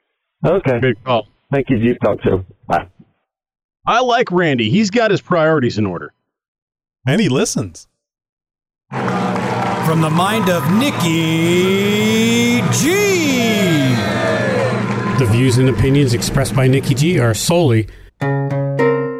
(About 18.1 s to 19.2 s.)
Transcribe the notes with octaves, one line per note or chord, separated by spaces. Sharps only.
C#3
C#3
C4 A#4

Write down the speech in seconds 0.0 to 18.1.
okay. good call. Thank you, Jeep Talk Show. Bye. I like Randy. He's got his priorities in order. And he listens. From the mind of Nikki G. The views and opinions expressed by Nikki G are solely